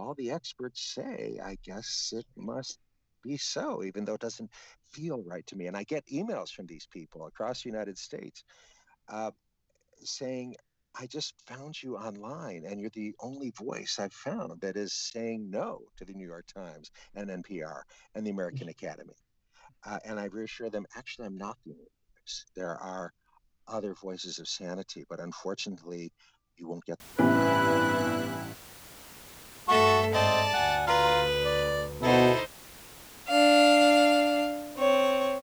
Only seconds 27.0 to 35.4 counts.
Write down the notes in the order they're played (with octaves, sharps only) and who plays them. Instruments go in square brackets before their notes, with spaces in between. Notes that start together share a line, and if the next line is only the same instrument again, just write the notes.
[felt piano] A1 [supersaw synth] G2 E4 F#6 [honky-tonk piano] C3 E3 B3 [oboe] B4
[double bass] G2 A3 [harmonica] F#4 A5 C#6 [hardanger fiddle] A4 E5
[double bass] G#2 [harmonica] C4 D#5 [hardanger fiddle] D5 A5
[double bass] D2 [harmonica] F#5 G#5
[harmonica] F4 F5 A#5 [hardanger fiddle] B4
[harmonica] D5
[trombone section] B2 [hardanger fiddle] D#4 C5 [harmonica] E4 A4
[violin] D4 F5
C4 C#5